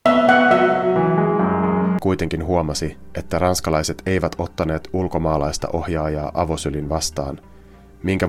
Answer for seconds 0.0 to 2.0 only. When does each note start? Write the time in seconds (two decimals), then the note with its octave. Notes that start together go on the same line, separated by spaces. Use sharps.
0.05 B3 E5
0.28 B3 F#5
0.50 F#3 E5
0.73 F#3
0.96 E3
1.17 G#3
1.39 F#2
1.63 G#3